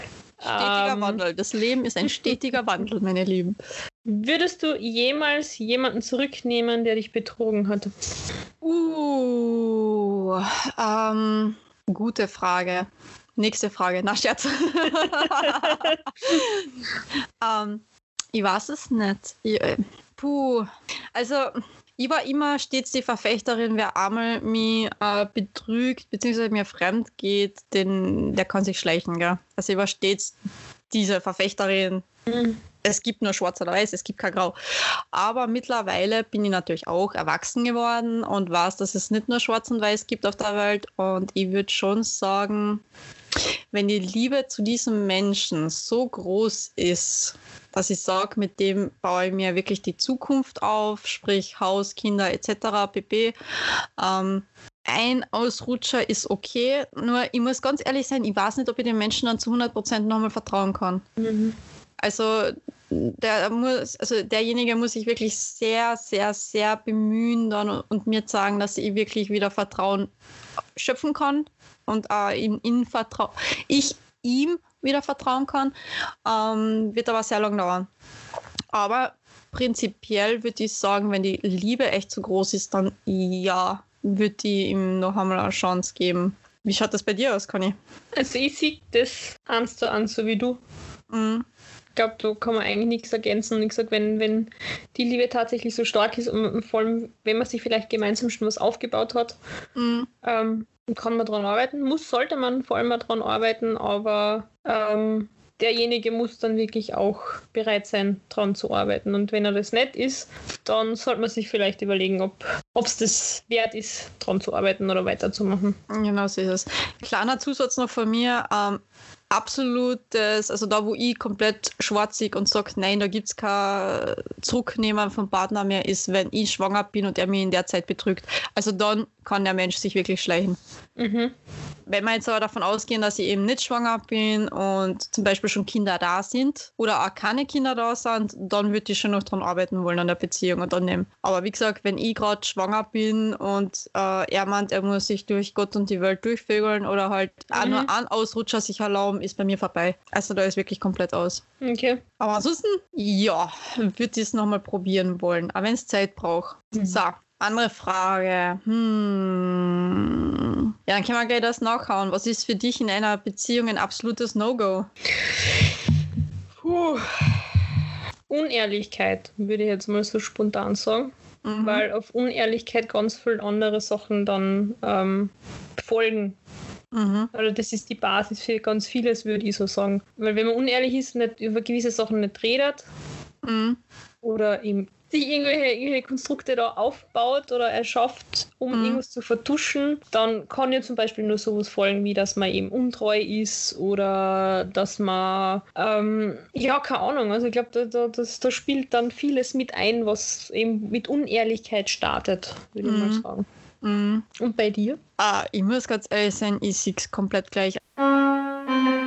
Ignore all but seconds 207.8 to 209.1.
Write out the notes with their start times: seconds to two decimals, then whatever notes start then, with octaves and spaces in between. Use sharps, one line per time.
207.98 C#4
208.68 C4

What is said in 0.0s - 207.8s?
Stetiger Ähm, Wandel. Das Leben ist ein stetiger Wandel, meine Lieben. Würdest du jemals jemanden zurücknehmen, der dich betrogen hat? Uh, ähm, gute Frage. Nächste Frage. Na, Scherz. ähm, Ich weiß es nicht. Ich, äh, puh. Also, ich war immer stets die Verfechterin, wer einmal mich äh, betrügt, beziehungsweise mir fremd geht, den, der kann sich schleichen, gell? Also ich war stets diese Verfechterin. Mhm. Es gibt nur schwarz oder weiß, es gibt kein Grau. Aber mittlerweile bin ich natürlich auch erwachsen geworden und weiß, dass es nicht nur schwarz und weiß gibt auf der Welt. Und ich würde schon sagen, wenn die Liebe zu diesem Menschen so groß ist, dass ich sage, mit dem baue ich mir wirklich die Zukunft auf, sprich Haus, Kinder etc. pp. Ähm, ein Ausrutscher ist okay, nur ich muss ganz ehrlich sein, ich weiß nicht, ob ich den Menschen dann zu 100% nochmal vertrauen kann. Mhm. Also der muss, also derjenige muss sich wirklich sehr, sehr, sehr bemühen dann und mir sagen, dass ich wirklich wieder Vertrauen schöpfen kann und äh, in Vertrauen, ich ihm wieder vertrauen kann. Ähm, wird aber sehr lang dauern. Aber prinzipiell würde ich sagen, wenn die Liebe echt zu groß ist, dann ja, würde ich ihm noch einmal eine Chance geben. Wie schaut das bei dir aus, Conny? Also ich sehe das eins zu eins, so wie du. Mhm. Ich glaube, da kann man eigentlich nichts ergänzen. Und ich sage, wenn, wenn die Liebe tatsächlich so stark ist und vor allem, wenn man sich vielleicht gemeinsam schon was aufgebaut hat, Mhm. ähm, kann man daran arbeiten. Muss, sollte man vor allem daran arbeiten, aber ähm, derjenige muss dann wirklich auch bereit sein, daran zu arbeiten. Und wenn er das nicht ist, dann sollte man sich vielleicht überlegen, ob es das wert ist, daran zu arbeiten oder weiterzumachen. Genau so ist es. Kleiner Zusatz noch von mir. Ähm, absolutes, also da, wo ich komplett schwarzig und sage, nein, da gibt es kein Zurücknehmen vom Partner mehr, ist, wenn ich schwanger bin und er mich in der Zeit betrügt. Also dann kann der Mensch sich wirklich schleichen. Mhm. Wenn wir jetzt aber davon ausgehen, dass ich eben nicht schwanger bin und zum Beispiel schon Kinder da sind oder auch keine Kinder da sind, dann würde ich schon noch dran arbeiten wollen an der Beziehung und dann nehmen. Aber wie gesagt, wenn ich gerade schwanger bin und äh, er meint, er muss sich durch Gott und die Welt durchvögeln oder halt auch Mhm. nur einen Ausrutscher sich erlauben, ist bei mir vorbei. Also da ist wirklich komplett aus. Okay. Aber ansonsten, ja, würde ich es nochmal probieren wollen, auch wenn es Zeit braucht. Mhm. So, andere Frage. Hm. Ja, dann können wir gleich das nachhauen. Was ist für dich in einer Beziehung ein absolutes No-Go? Puh. Unehrlichkeit, würde ich jetzt mal so spontan sagen. Mhm. Weil auf Unehrlichkeit ganz viele andere Sachen dann ähm, folgen. Mhm. Also das ist die Basis für ganz vieles, würde ich so sagen. Weil wenn man unehrlich ist, nicht über gewisse Sachen nicht redet Mhm. oder ihm sich irgendwelche, irgendwelche Konstrukte da aufbaut oder erschafft, um Mhm. irgendwas zu vertuschen, dann kann ja zum Beispiel nur sowas folgen, wie dass man eben untreu ist oder dass man, ähm, ja, keine Ahnung, also ich glaube, da, da, das, da spielt dann vieles mit ein, was eben mit Unehrlichkeit startet, würde ich mal Mhm. sagen. Mhm. Und bei dir? Ah, ich muss ganz ehrlich sein, ich sehe es komplett gleich.